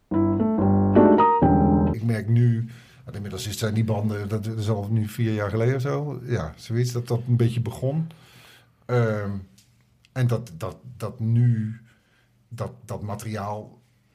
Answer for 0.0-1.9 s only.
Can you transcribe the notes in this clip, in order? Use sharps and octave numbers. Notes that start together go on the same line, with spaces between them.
G1 E4
A3
G1 G3
G#3 A3 D4 D#4 F#4 G4
A#4 A#5 D#6
E1 C#2 D3 G3 G5